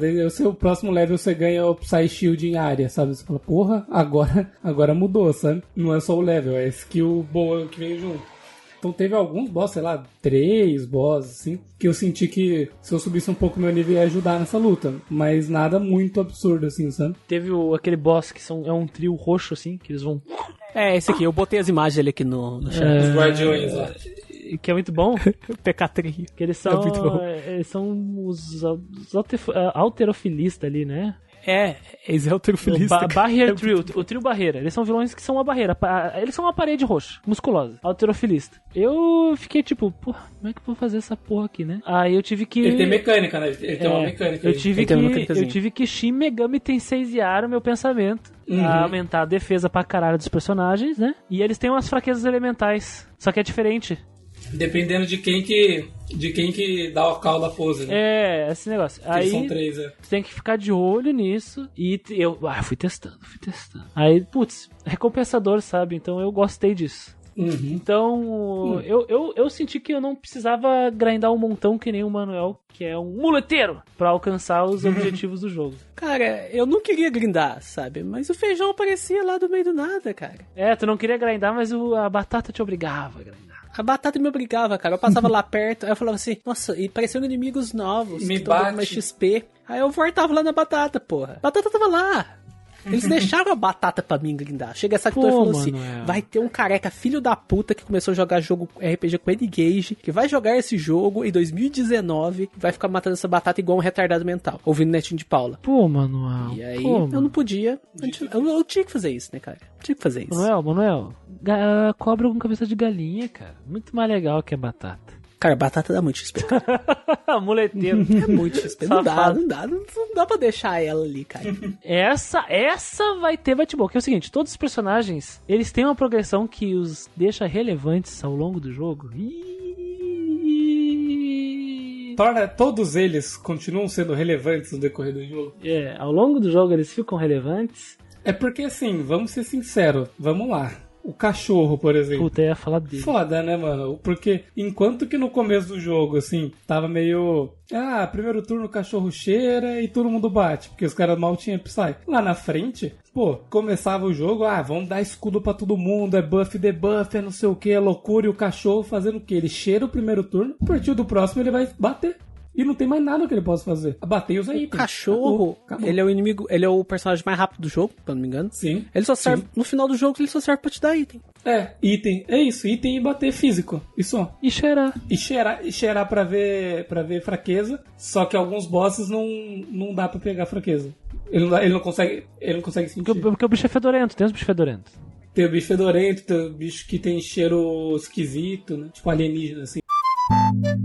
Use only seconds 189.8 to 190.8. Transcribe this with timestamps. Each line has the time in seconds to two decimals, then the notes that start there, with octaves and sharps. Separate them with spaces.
189.90 D6
190.03 C6
190.16 B5
190.29 A2 G3 B3 A5
190.63 D5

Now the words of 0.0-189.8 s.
Daí o seu próximo level você ganha o Psy Shield em área, sabe? Você fala, porra, agora, agora mudou, sabe? Não é só o level, é skill boa que vem junto. Então teve alguns boss, sei lá, três boss, assim, que eu senti que se eu subisse um pouco meu nível ia ajudar nessa luta. Mas nada muito absurdo, assim, sabe? Teve o, aquele boss que são, é um trio roxo, assim, que eles vão. É, esse aqui, eu botei as imagens dele aqui no, no chat. É... Os guardiões lá. Que é muito bom. PK3. Que eles são. É eles são os, os alterofilistas ali, né? É, eles é o trio filista. Ba barrier é Trio, o trio barreira. Eles são vilões que são uma barreira. Eles são uma parede roxa, musculosa, alterofilista. Eu fiquei tipo, porra, como é que eu vou fazer essa porra aqui, né? Aí eu tive que. Ele tem mecânica, né? Ele tem uma mecânica. Eu tive que, eu tive que Shin Megami Tenseiziar o meu pensamento. Uhum. A aumentar a defesa pra caralho dos personagens, né? E eles têm umas fraquezas elementais. Só que é diferente. Dependendo de quem que de quem que dá o call da pose, né? É, esse negócio. Aí são três, é. Você tem que ficar de olho nisso e eu, ah, fui testando, fui testando. Aí, putz, recompensador, sabe? Então eu gostei disso. Uhum. Então, uhum. eu, eu, eu senti que eu não precisava grindar um montão que nem o Manuel, que é um muleteiro, para alcançar os objetivos do jogo. Cara, eu não queria grindar, sabe? Mas o feijão aparecia lá do meio do nada, cara. É, tu não queria grindar, mas o, a batata te obrigava a grindar. A batata me obrigava, cara. Eu passava lá perto, aí eu falava assim, nossa, e pareciam inimigos novos. Me bate. mais XP. Aí eu voltava lá na batata, porra. A batata tava lá. Eles deixaram a batata pra mim grindar. Chega essa que e falou assim: vai ter um careca filho da puta que começou a jogar jogo RPG com N-Gage, que vai jogar esse jogo em 2019 e vai ficar matando essa batata igual um retardado mental, ouvindo netinho de Paula. Pô, Manuel. E aí Pô, eu não podia. Eu, eu, tinha que fazer isso, né, cara? Eu tinha que fazer isso. Manuel, Manuel, cobra com cabeça de galinha, cara. Muito mais legal que a batata. Cara, batata dá muito XP. Muleteiro. É muito XP. Não dá, não dá, não, dá pra deixar ela ali, cara. Essa, essa vai ter Batball, que é o seguinte, todos os personagens, eles têm uma progressão que os deixa relevantes ao longo do jogo. E... Torna todos eles continuam sendo relevantes no decorrer do jogo. É, ao longo do jogo eles ficam relevantes. É porque assim, vamos ser sinceros, vamos lá o cachorro, por exemplo. Puta, ia falar dele. Foda, né, mano? Porque enquanto que no começo do jogo, assim, tava meio. Ah, primeiro turno o cachorro cheira e todo mundo bate, porque os caras mal tinham Psy. Lá na frente, pô, começava o jogo, ah, vamos dar escudo para todo mundo, é buff, debuff, é não sei o que, é loucura, e o cachorro fazendo o que? Ele cheira o primeiro turno, a partir do próximo ele vai bater. E não tem mais nada que ele possa fazer. Bater os aí. O cachorro, acabou. ele é o inimigo, ele é o personagem mais rápido do jogo, se não me engano. Sim. Ele só serve, sim. no final do jogo, ele só serve pra te dar item. É, item. É isso, item e bater físico. E só. E cheirar. E cheirar, e cheirar pra ver, pra ver fraqueza. Só que alguns bosses não, não dá pra pegar fraqueza. Ele não, ele não consegue. Ele não consegue sentir. Porque, porque o bicho é fedorento, tem os bichos fedorentos. Tem o bicho fedorento, tem o bicho que tem cheiro esquisito, né? Tipo alienígena, assim.